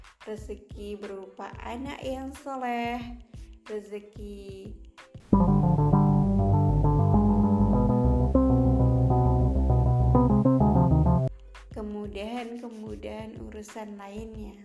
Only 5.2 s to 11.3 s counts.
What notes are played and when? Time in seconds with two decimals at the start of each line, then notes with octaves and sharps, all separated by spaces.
5.33 G#1 G3
5.40 F3
5.47 D3 G3
5.63 G#1 F3
5.78 G#1 D3
5.92 D3 G3
6.08 G#1
6.23 G#1
6.39 G2
6.53 D3
6.68 G#1
6.84 D3
6.99 G2
7.13 G#1 G#3
7.29 G2
7.43 G2
7.59 G#1
7.74 B2
7.89 B2
8.04 C2
8.19 C2
8.34 C2 C4
8.50 B2
8.65 C2
8.79 B2
8.95 C2
9.10 B2
9.25 C2
9.40 C2
9.55 C2
9.69 B2
9.86 B2
9.99 C2
10.15 C3 B3
10.30 C3 G#3
10.45 C3 C4
10.60 D2 G#3
10.75 C3 F3
10.90 D2 D#3
11.05 C3 F3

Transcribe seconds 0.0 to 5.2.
rezeki berupa anak yang soleh, rezeki